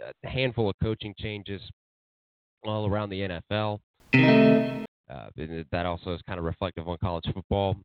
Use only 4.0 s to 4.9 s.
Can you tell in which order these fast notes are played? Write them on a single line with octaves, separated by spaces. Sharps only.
C3 D#3 D#4 A3